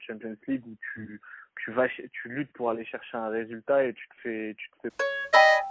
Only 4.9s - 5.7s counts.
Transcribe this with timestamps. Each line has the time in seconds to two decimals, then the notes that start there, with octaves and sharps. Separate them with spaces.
4.99 C#5
5.34 D5 D#5 G5 G#5 B5 E6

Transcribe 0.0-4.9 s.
Champions League où tu tu vas tu luttes pour aller chercher un résultat et tu te fais tu te fais